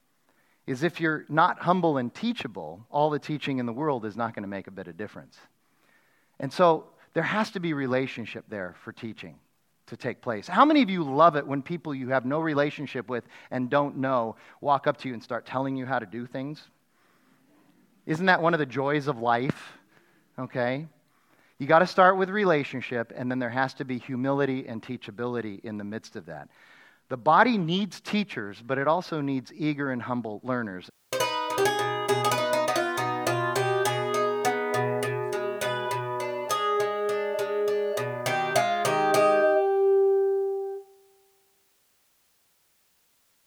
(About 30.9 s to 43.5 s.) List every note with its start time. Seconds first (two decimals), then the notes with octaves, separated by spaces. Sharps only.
31.13 C5
31.20 D#4 B4
31.50 D#4
31.58 G4
31.65 G#4
31.79 B2
32.08 B2 G#4
32.24 G#4
32.31 B4
32.38 D#4
32.53 D#4
32.68 B3 D#4
32.76 F4
32.97 B2 D#4
33.27 B2 F4
33.56 B2 G4
33.85 B2 G#4
34.14 D#4
34.45 B3
34.74 B2
35.03 B2
35.33 G#3
35.61 B2 B4
35.91 B2
36.20 D4
36.49 G#3 G#4
36.80 G#3
37.09 D4
37.39 G#3
37.68 D4
37.97 B2
38.26 D#3 G4
38.56 G#3 F4
38.85 D#3 G4
39.14 G#3 G4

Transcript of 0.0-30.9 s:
is if you're not humble and teachable, all the teaching in the world is not going to make a bit of difference. And so there has to be relationship there for teaching to take place. How many of you love it when people you have no relationship with and don't know walk up to you and start telling you how to do things? Isn't that one of the joys of life? Okay? You got to start with relationship, and then there has to be humility and teachability in the midst of that. The body needs teachers, but it also needs eager and humble learners.